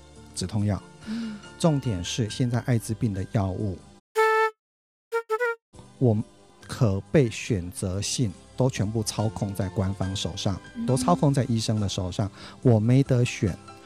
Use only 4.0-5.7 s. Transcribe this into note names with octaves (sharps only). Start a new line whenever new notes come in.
A4
A#4
A4
B4
A#4